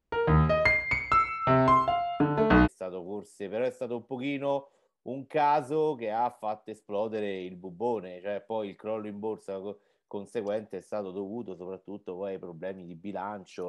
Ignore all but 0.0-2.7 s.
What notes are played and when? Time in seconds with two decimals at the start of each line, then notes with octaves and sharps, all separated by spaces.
0.12 A#4
0.27 D#2
0.49 D#5
0.65 C7
0.91 C#7
1.12 E6
1.47 C3
1.68 C6
1.88 F5
2.20 D3
2.38 A3
2.50 B1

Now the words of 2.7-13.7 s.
stato forse, però è stato un pochino un caso che ha fatto esplodere il bubone, cioè poi il crollo in borsa conseguente è stato dovuto soprattutto poi ai problemi di bilancio,